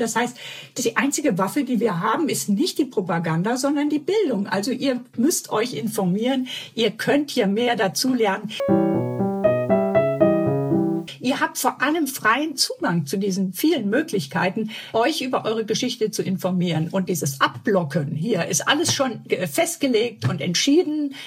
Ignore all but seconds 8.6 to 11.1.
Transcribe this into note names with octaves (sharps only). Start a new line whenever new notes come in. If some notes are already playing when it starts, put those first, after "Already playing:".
Already playing: C#5
E3 G3
B2
G3
B2 D#5
G3 E5
C#3 E5
E3 G3 D#5
C#3
E3 G3